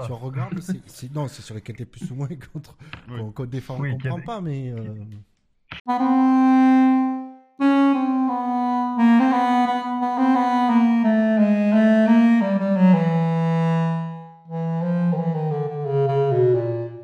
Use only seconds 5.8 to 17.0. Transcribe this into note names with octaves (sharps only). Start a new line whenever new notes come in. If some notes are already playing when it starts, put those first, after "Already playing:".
B3
C4
C#4
C4
B3
A#3
C4
B3
B3
B3
C4
B3
A#3
A3
G#3
A3
A#3
G3
G3
F#3
E3
E3
F3
D#3
E3
D#3
D3
D3
C#3
C#3
B2
A#2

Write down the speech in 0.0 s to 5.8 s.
Si on regarde, c'est, non, c'est sur lesquelles t'es plus ou moins contre, Oui. qu'on, défend, Oui, on comprend des- pas, mais, euh,